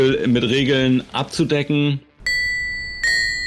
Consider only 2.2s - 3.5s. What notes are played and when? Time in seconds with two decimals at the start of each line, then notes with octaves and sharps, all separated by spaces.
2.26 B6
3.04 A#6
3.07 B6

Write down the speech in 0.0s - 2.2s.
will, mit Regeln abzudecken,